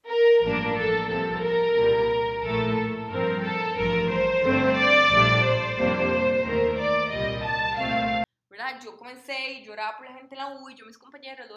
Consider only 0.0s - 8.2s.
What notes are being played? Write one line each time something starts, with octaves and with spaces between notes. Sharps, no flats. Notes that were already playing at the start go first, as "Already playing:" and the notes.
A#4
A1 G2 F3 A#3 D4 A#4
A4
C2 C3 F3 C4 A4
A#4
C2 A#2 G3
A#1 A2 A3 A4
G2 F3 C4 A#4
A4
A1 G2 F3 A#4
C5
G2 D3 A3 C4
D5
A#1 A2 G3 D4
C5
F2 C3 G3 A#3 D4
D#2 D#3 A3 A#4
D5
C2 A#2 G3 D#5
A5
C2 A#2 A3 C4 F5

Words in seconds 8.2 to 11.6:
¿verdad? Yo comencé y lloraba por la gente en la U y yo mis compañeros, lo